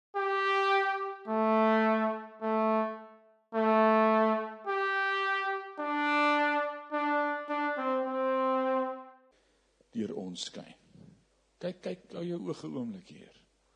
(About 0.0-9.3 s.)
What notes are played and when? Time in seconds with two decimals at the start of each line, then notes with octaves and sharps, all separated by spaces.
0.16 G4
1.28 A3
2.41 A3
3.54 A3
4.67 G4
5.79 D4
6.92 D4
7.49 D4
7.77 C4
8.05 C4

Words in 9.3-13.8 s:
deur ons skyn? Kyk, kyk, hou jou oë oomblik hier.